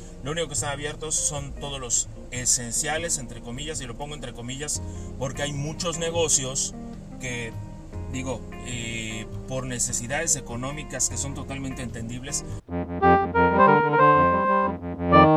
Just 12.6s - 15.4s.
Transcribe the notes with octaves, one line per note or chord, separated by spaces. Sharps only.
F2
F2
F2 G4
F2
F2 A#4
G3
C5
D3 A#4
D3
A#4
D3 C5
F2
G3
G3
F2
F2
F2
D#3 D5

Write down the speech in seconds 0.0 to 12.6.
Lo único que están abiertos son todos los esenciales, entre comillas, y lo pongo entre comillas, porque hay muchos negocios que, digo, eh, por necesidades económicas que son totalmente entendibles,